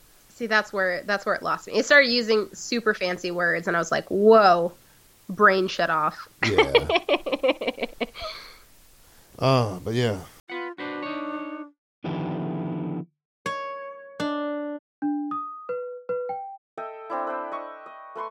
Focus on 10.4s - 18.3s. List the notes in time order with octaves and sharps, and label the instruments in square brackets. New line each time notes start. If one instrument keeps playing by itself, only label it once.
[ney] F4 [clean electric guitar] B4 F#5
[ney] D4 [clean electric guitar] F#4 B4 C5
[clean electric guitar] D#4 C#5
D3 D#3 F3 B3 E4 G4
[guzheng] C#5
D4
[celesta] D4
D#6
B4
B4
G5
[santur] A4 D#5 E5 G5
C4 D4 E4
B4 C5 G5
D#5 E5 C#6
D#5
A3 B4 C6 C#6